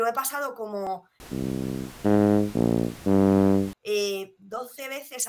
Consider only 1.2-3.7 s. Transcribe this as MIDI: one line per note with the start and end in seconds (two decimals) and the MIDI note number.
1.32 1.85 36
2.05 2.45 44
2.55 2.86 34
3.06 3.67 43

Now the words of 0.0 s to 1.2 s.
lo he pasado como